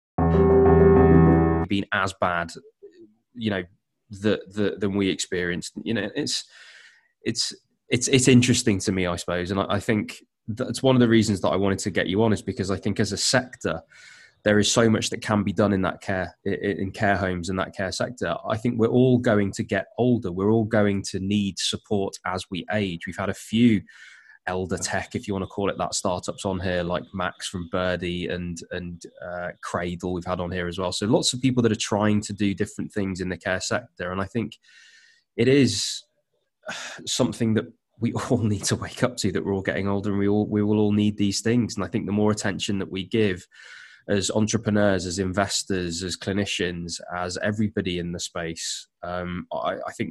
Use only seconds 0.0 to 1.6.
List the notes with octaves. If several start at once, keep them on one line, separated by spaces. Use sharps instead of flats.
E2
G3
G3
E2
G3
E2
E3
E3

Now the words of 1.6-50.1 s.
been as bad you know that, that than we experienced. You know, it's it's it's it's interesting to me, I suppose, and I, I think that's one of the reasons that I wanted to get you on is because I think as a sector there is so much that can be done in that care in care homes in that care sector. I think we're all going to get older. We're all going to need support as we age. We've had a few elder tech, if you want to call it that, startups on here like Max from Birdie and and uh, Cradle we've had on here as well. So lots of people that are trying to do different things in the care sector, and I think it is something that we all need to wake up to that we're all getting older and we all we will all need these things. And I think the more attention that we give as entrepreneurs, as investors, as clinicians, as everybody in the space, um, I, I think